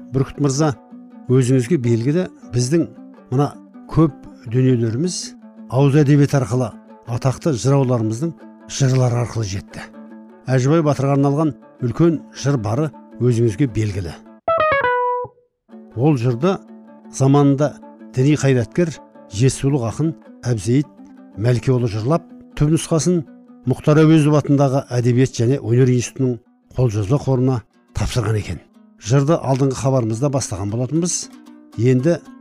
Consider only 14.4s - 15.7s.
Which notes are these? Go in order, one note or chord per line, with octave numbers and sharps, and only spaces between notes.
E5
D#5
C#5
B4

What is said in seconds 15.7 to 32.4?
Ол жырды заманында діни қайраткер жетісулық ақын әбзейіт мәлкеұлы жырлап түпнұсқасын мұхтар әуезов атындағы әдебиет және өнер институтының қолжазба қорына тапсырған екен. Жырды алдыңғы хабарымызда бастаған болатынбыз. Енді